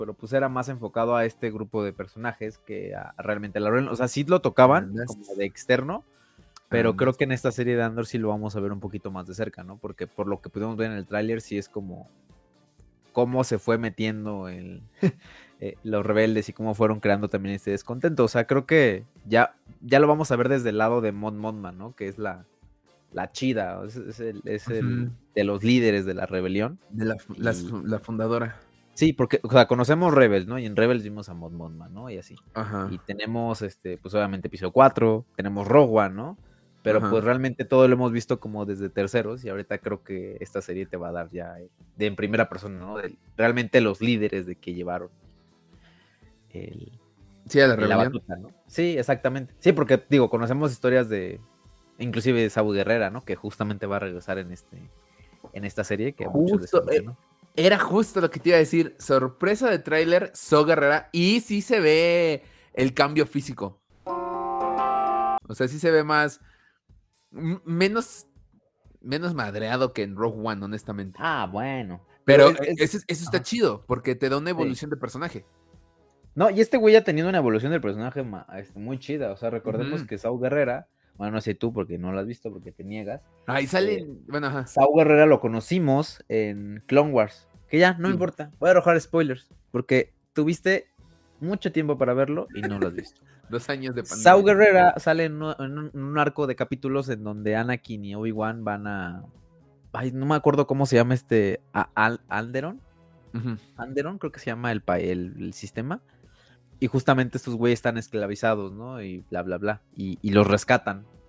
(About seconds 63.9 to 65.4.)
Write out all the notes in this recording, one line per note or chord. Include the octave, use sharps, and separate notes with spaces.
F#3 F4
G4
F3 A3 F4 A5
F4 G4 E5
F4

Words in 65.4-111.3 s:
O sea, sí se ve más menos, menos madreado que en Rogue One, honestamente. Ah, bueno. Pero, eso, está chido, porque te da una evolución de personaje. No, y este güey ha tenido una evolución del personaje este, muy chida. O sea, recordemos que Saúl Guerrera, bueno, no sé tú porque no lo has visto, porque te niegas. Ahí sale, eh, bueno, ajá. Saúl Guerrera lo conocimos en Clone Wars. Que ya, no importa. Voy a arrojar spoilers, porque tuviste mucho tiempo para verlo y no lo has visto. Dos años de pandemia. Sau Guerrera sale en un, arco de capítulos en donde Anakin y Obi-Wan van a. Ay, no me acuerdo cómo se llama este. Alderon. Alderon, creo que se llama el, el, sistema. Y justamente estos güeyes están esclavizados, ¿no? Y bla, bla, bla. Y, los rescatan.